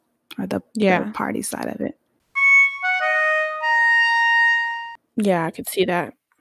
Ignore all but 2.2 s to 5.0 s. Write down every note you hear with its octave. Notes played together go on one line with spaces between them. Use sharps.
C#6
F#5
D#5
A#5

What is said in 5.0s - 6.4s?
Yeah, I could see that.